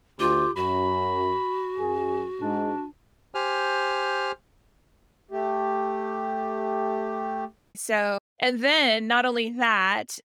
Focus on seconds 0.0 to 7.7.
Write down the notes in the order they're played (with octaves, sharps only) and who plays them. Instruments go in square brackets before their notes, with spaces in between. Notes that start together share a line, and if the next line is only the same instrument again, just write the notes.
[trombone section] D2 [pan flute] F4 [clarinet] G4
[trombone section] F#2 [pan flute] F#4 [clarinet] B5
[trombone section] F#2 G#4
[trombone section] G#2 [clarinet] D4
[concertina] G4 C5 G#5 F6
[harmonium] A3 G4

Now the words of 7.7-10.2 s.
so, and then not only that,